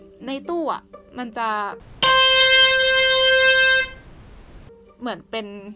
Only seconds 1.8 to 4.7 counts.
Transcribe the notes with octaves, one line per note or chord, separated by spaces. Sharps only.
C5 C6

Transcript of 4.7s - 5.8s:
เหมือนเป็น